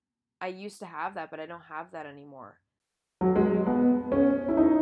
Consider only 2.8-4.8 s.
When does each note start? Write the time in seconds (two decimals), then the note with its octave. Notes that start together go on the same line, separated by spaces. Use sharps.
3.21 F#3
3.36 G#3
3.67 B3
4.12 C#4
4.49 E4
4.57 D#4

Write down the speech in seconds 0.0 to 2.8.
I used to have that, but I don't have that anymore.